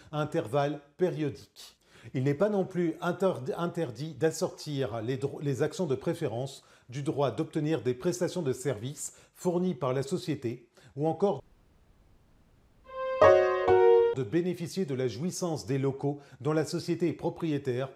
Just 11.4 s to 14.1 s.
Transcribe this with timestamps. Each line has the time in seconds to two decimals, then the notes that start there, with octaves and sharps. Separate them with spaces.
12.89 C5
13.21 F#4 C#5 D#5
13.68 F#4 A#4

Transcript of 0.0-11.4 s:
à intervalles périodiques. Il n'est pas non plus interdit d'assortir les, actions de préférence du droit d'obtenir des prestations de services fournies par la société ou encore